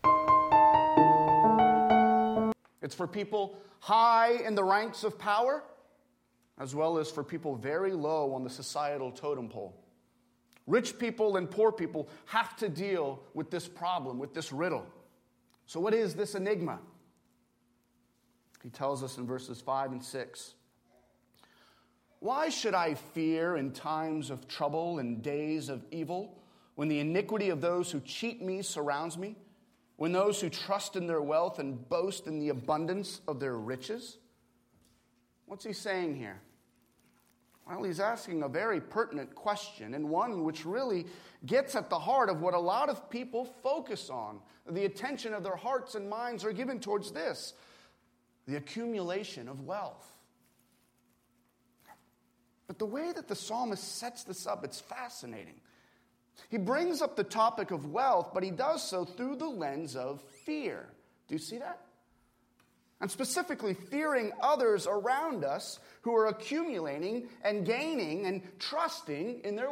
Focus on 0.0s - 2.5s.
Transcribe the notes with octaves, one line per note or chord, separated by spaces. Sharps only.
D#4 C6
C6
D#4 A5
A#5
D#3 A5
A5
A3
F#5
A3 F#5
A3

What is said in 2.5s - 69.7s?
It's for people high in the ranks of power, as well as for people very low on the societal totem pole. Rich people and poor people have to deal with this problem, with this riddle. So, what is this enigma? He tells us in verses 5 and 6. Why should I fear in times of trouble and days of evil, when the iniquity of those who cheat me surrounds me? when those who trust in their wealth and boast in the abundance of their riches? What's he saying here? Well, he's asking a very pertinent question and one which really gets at the heart of what a lot of people focus on. The attention of their hearts and minds are given towards this the accumulation of wealth. But the way that the psalmist sets this up, it's fascinating. He brings up the topic of wealth, but he does so through the lens of fear. Do you see that? And specifically, fearing others around us who are accumulating and gaining and trusting in their